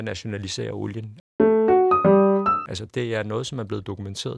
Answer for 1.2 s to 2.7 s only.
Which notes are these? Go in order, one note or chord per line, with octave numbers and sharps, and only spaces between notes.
A3
F#4
D#6
G3
E6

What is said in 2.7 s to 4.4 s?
Altså det er noget, som er blevet dokumenteret.